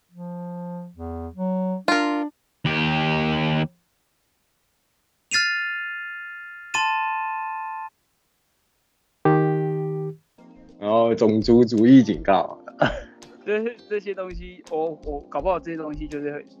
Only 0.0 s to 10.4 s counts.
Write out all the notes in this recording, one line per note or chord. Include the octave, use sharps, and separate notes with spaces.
F3
E2
F#3
D4 F4 A#4
D#2 G4
F6 A6 C7 D#7 F7
A5 C6 A6 D#7 E7
D#3 G4